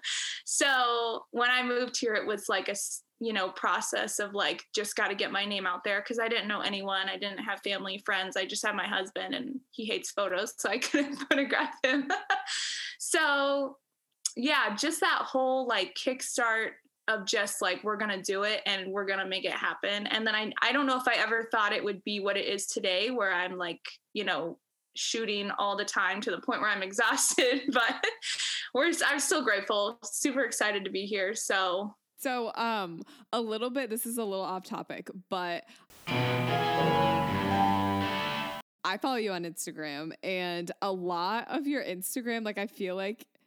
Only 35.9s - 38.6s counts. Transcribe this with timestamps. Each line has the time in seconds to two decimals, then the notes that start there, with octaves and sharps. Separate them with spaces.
36.08 B2 F3 B3 D7
36.48 E3 G#4 F5 G#5
36.75 F#1 C#5 B5
37.28 G2
37.51 G5 A5 B5
38.02 A3 D4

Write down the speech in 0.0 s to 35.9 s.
So when i moved here it was like a, you know process of like just got to get my name out there because i didn't know anyone. I didn't have family friends. I just had my husband and he hates photos so i couldn't photograph him. So yeah just that whole like kickstart of just like we're gonna do it and we're gonna make it happen. And then I I don't know if I ever thought it would be what it is today, where I'm like, you know, shooting all the time to the point where I'm exhausted. but we're I'm still grateful, super excited to be here. So So um a little bit this is a little off topic, but